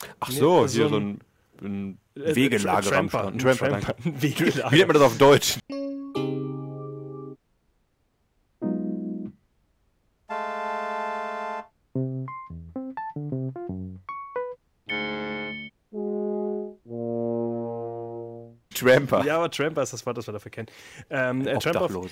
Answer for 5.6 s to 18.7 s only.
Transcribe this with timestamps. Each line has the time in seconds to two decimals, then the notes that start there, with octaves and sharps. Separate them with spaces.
5.70 C#4 C#5
6.15 C#3 C4 D#4 G4 G#4 D6
8.62 F#3 G#3 B3 D#4 F4
10.30 G#3 A3 F5 A5
11.95 C3
12.28 C6
12.50 E2
12.76 C4
12.97 A5
13.16 D3
13.32 C3
13.56 F4
13.69 F#2
14.09 C#6
14.36 B4
14.89 D2 G#2 A6 C#7 G7
15.93 G#3 F#4
16.88 A#2